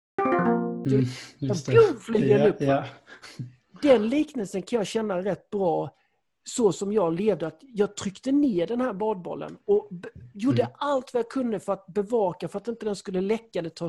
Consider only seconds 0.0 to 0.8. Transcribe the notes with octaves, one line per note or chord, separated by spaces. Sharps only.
G4
C4
F4
F3
A#3